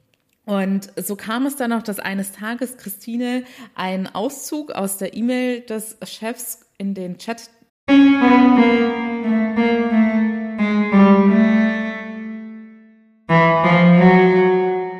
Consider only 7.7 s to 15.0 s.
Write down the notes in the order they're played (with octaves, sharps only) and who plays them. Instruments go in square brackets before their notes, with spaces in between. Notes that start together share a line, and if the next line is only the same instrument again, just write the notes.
[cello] C#4
B3
A#3
A3
A#3
A3
G#3
G3
A3
E3
F3
F#3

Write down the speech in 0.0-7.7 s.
Und so kam es dann auch, dass eines Tages Christine einen Auszug aus der E-Mail des Chefs in den Chat